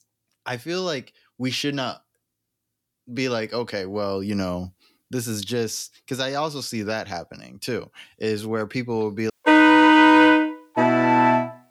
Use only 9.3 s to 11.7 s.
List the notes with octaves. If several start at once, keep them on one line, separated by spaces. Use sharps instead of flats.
D#4 B4
B2 E4 A5